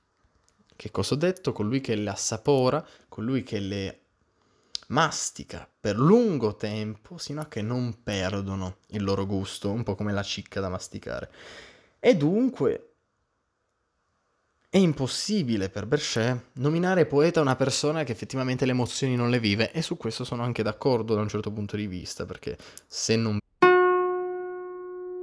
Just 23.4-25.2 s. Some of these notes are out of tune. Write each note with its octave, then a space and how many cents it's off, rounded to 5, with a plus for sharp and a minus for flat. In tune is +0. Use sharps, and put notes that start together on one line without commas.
F#4 -35